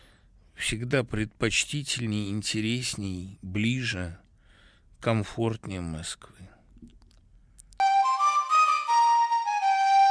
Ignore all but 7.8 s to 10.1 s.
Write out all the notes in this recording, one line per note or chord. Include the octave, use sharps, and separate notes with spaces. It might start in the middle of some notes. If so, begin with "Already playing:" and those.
Already playing: G5
C6
D6
D#6
D6
A#5
A#5
G#5
G5